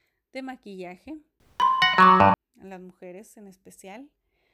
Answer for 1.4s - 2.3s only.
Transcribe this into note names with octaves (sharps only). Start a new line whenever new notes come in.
B5 C6
F#5 A#6
F#3 A#5 C#6 D6
G2